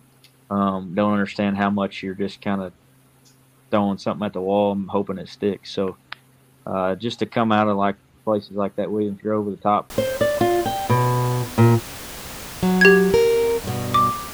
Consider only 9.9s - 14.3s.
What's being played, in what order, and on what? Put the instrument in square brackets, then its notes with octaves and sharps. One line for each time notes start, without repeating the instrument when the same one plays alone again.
[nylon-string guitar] C5
D5
F4
G5
B2
A#2
[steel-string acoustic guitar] F#3
[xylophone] G4 G#6
[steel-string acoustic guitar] C3 A#4
G2 B2
[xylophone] D6